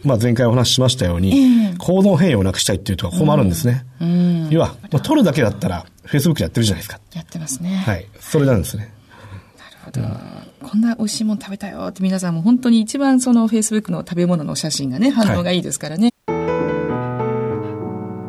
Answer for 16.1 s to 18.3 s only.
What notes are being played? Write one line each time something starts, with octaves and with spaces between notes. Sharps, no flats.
E2 A4
B4
D3 A3
B4
B2 B4
A3 A4
G#2
F#3 A3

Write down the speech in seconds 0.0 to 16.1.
まあ前回お話ししましたように、ええ行動変容をなくしたいっていうところが困るんですね。要は、まあ、取るだけだったら、Facebook やってるじゃないですか。やってますね。はい。それなんですね。こんな美味しいもの食べたよって皆さんも本当に一番その Facebook の食べ物の写真がね、反応がいいですからね。